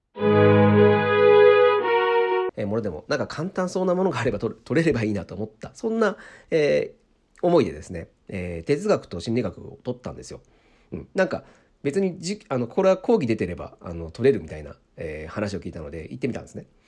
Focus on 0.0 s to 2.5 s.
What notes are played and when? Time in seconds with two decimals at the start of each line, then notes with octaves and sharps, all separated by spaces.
0.20 G#2 D#3 G#3 G#4 B4
0.75 G#4 B4
1.83 F#4 A#4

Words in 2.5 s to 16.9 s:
ものでもなんか簡単そうなものがあれば取れ取れればいいなと思ったそんな、えー思いでですね、えー哲学と心理学を取ったんですよ。うん、なんか別にじあのこれは講義出てればあの取れるみたいな、えー話を聞いたので行ってみたんですね。